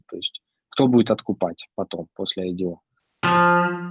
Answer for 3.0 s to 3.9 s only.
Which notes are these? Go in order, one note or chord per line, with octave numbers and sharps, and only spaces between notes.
F3